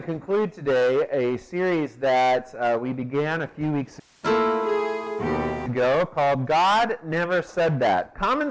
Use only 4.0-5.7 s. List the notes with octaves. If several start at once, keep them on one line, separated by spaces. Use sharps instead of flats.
A3 A#3 E4 F4
G#4
D#2 B2 G4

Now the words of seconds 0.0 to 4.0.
conclude today a series that uh, we began a few weeks